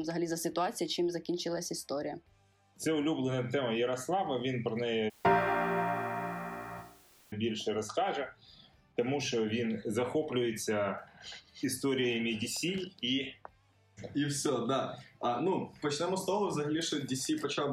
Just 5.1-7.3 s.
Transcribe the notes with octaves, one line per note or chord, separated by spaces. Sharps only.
A#1 G4 F5 A#5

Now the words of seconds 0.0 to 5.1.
взагалі за ситуація, чим закінчилась історія? Це улюблена тема Ярослава. Він про неї